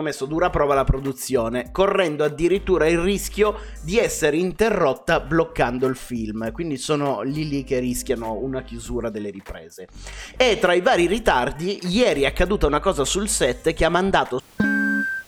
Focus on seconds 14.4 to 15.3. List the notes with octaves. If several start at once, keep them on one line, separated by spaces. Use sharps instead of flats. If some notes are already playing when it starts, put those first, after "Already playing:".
G#3 C#4 G6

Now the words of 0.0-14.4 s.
messo dura prova la produzione, correndo addirittura il rischio di essere interrotta bloccando il film. Quindi sono lì lì che rischiano una chiusura delle riprese. E tra i vari ritardi, ieri è accaduta una cosa sul set che ha mandato